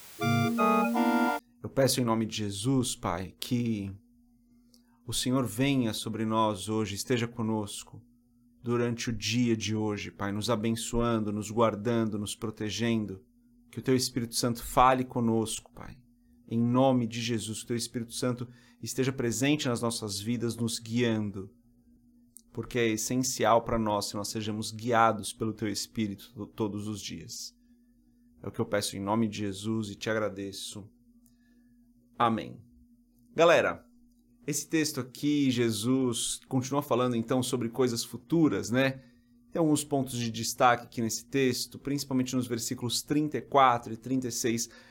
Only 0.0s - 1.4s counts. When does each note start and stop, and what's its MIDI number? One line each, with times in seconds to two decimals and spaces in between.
0.21 0.44 45
0.21 0.44 49
0.21 1.22 58
0.21 0.48 77
0.21 0.48 86
0.58 0.84 55
0.58 0.81 57
0.58 0.81 68
0.58 0.84 70
0.58 0.84 80
0.58 0.81 87
0.95 1.27 59
0.95 1.36 62
0.95 1.27 64
0.95 1.36 70
0.95 1.36 77